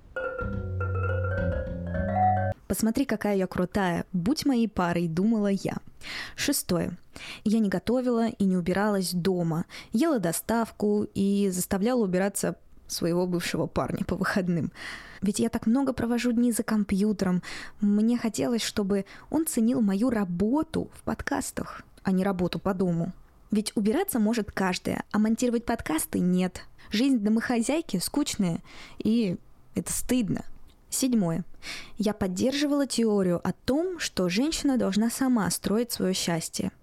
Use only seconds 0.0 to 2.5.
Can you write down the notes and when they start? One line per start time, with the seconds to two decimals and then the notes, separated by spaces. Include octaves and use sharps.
0.16 C5
0.24 B4
0.39 G2 B4
0.53 F#2
0.81 B4
0.95 A#4
1.03 B4
1.09 C5
1.24 B4
1.31 C#5
1.37 F2 C5
1.52 E2 C5 D5
1.67 F2
1.87 D5
1.94 G2 C#5 D#5
2.08 D#5 F5
2.15 F#5
2.23 D#5 F5
2.37 C#5 D#5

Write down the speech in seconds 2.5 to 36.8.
Посмотри, какая я крутая. Будь моей парой, думала я. Шестое. Я не готовила и не убиралась дома. Ела доставку и заставляла убираться своего бывшего парня по выходным. Ведь я так много провожу дни за компьютером. Мне хотелось, чтобы он ценил мою работу в подкастах, а не работу по дому. Ведь убираться может каждая, а монтировать подкасты нет. Жизнь домохозяйки скучная, и это стыдно. Седьмое. Я поддерживала теорию о том, что женщина должна сама строить свое счастье.